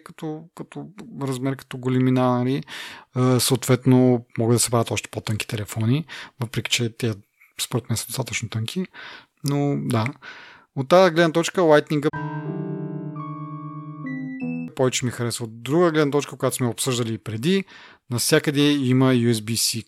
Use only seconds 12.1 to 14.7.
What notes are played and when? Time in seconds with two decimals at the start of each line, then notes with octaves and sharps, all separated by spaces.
12.13 D3 D#3 A#5 B5 G6
12.45 F#3 E4 G4
13.16 C#6 D6
14.04 C4 B6
14.40 E3 B3 E7